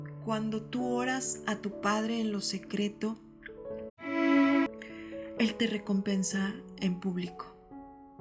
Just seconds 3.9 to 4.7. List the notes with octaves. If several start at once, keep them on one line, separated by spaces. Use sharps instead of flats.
C#4 E4